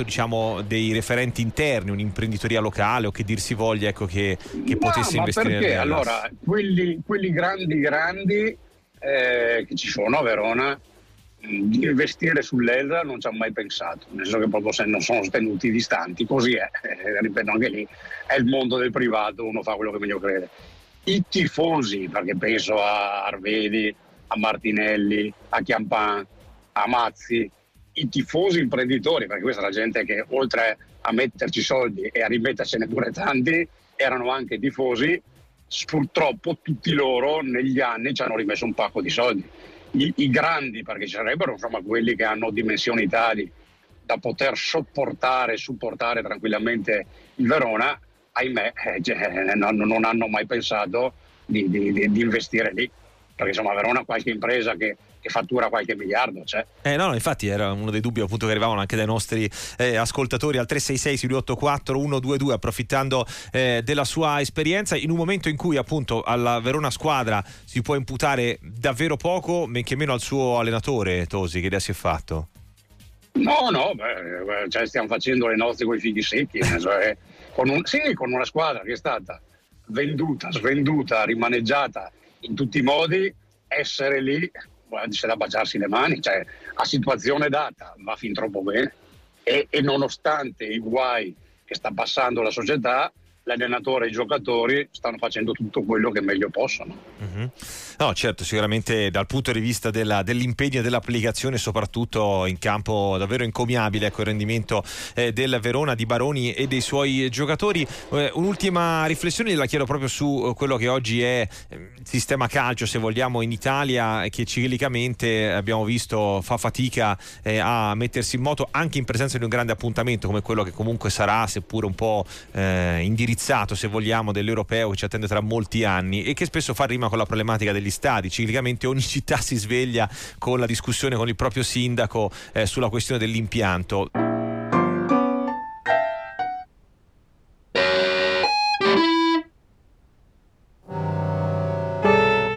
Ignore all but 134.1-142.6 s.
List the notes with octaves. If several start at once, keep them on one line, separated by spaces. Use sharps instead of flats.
A#1 E4
G1 F3 C6 D6
B3 C#4 D6
A5
E5 F5 G5 A5 G6 A#6
F#5
A#4 C#5
G#5
A3 G4
E4
G2 C3 D#3 F#3
B1 G3 G#4 A4 D5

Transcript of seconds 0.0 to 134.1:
diciamo, dei referenti interni, un'imprenditoria locale o che dir si voglia ecco, che, che no, potesse investire perché allora quelli, quelli grandi grandi eh, che ci sono a Verona di investire sull'Elra non ci hanno mai pensato, nel senso che proprio se non sono tenuti distanti, così è, eh, ripeto anche lì, è il mondo del privato, uno fa quello che meglio crede. I tifosi, perché penso a Arvedi, a Martinelli, a Chiampan, a Mazzi, i tifosi imprenditori, perché questa è la gente che oltre a metterci soldi e a rimettercene pure tanti, erano anche tifosi, purtroppo tutti loro negli anni ci hanno rimesso un pacco di soldi. I, i grandi, perché ci sarebbero insomma, quelli che hanno dimensioni tali da poter sopportare e supportare tranquillamente il Verona, ahimè, eh, cioè, non, non, hanno mai pensato di, di, di, di investire lì perché insomma Verona qualche impresa che, che fattura qualche miliardo c'è. Eh no, infatti era uno dei dubbi appunto che arrivavano anche dai nostri eh, ascoltatori al 366 684 122 approfittando eh, della sua esperienza in un momento in cui appunto alla Verona squadra si può imputare davvero poco, men che meno al suo allenatore Tosi che idea si è fatto? No, no, beh, cioè stiamo facendo le nozze con i figli secchi, cioè, con, un, sì, con una squadra che è stata venduta, svenduta, rimaneggiata in tutti i modi, essere lì c'è da baciarsi le mani, cioè a situazione data va fin troppo bene. E, e nonostante i guai che sta passando la società, l'allenatore e i giocatori stanno facendo tutto quello che meglio possono. Mm-hmm. No, certo, sicuramente dal punto di vista della, dell'impegno e dell'applicazione, soprattutto in campo davvero encomiabile, ecco il rendimento eh, del Verona, di Baroni e dei suoi giocatori. Eh, un'ultima riflessione la chiedo proprio su eh, quello che oggi è eh, sistema calcio, se vogliamo, in Italia, che ciclicamente abbiamo visto fa fatica eh, a mettersi in moto anche in presenza di un grande appuntamento come quello che comunque sarà, seppure un po' eh, indirizzato, se vogliamo, dell'europeo che ci attende tra molti anni e che spesso fa rima con la problematica degli stadi. Ciclicamente ogni città si sveglia con la discussione con il proprio sindaco eh, sulla questione dell'impianto.